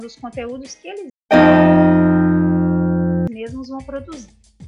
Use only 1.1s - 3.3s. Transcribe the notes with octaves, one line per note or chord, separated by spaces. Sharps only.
F2 D#4 D#5 G5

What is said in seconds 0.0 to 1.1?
os conteúdos que eles